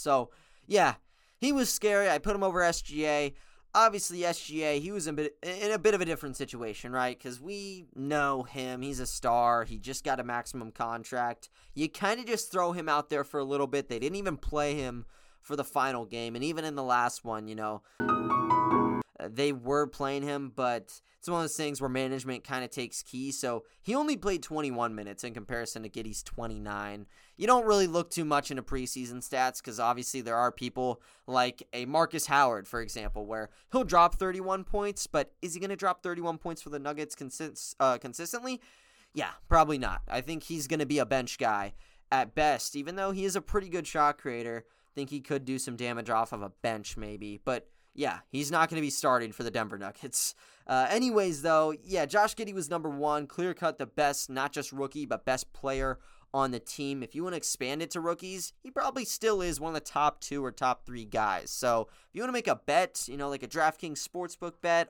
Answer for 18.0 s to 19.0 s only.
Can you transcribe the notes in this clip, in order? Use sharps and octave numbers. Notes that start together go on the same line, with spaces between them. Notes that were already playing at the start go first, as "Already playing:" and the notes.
Already playing: C#2 B2 G#3 F#6
D#6
C#6
B5
C#2 B2 G#3 C#6